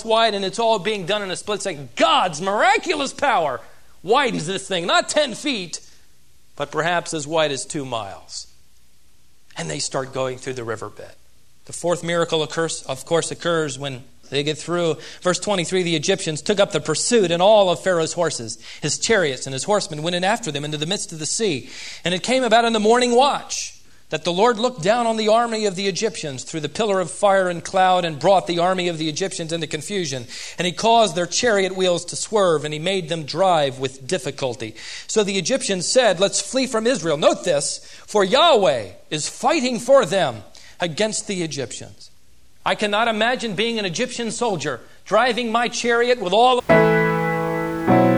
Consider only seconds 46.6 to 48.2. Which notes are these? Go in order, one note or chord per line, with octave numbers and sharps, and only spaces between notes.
E3 A3 E4 B4 E5
B2 F#3 C4 E4